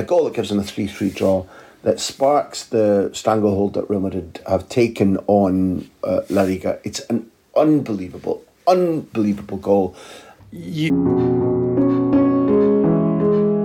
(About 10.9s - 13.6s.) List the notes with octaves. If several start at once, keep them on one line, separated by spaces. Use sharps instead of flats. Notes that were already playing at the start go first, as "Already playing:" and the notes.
Already playing: F2 C#3
B2
B2
C#4
C#4
G#3
E3
G#3